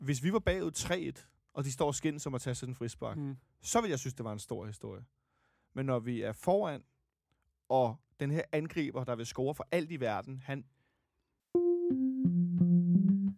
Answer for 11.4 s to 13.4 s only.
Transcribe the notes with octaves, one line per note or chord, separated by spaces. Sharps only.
F4
C4
F3
F3
G3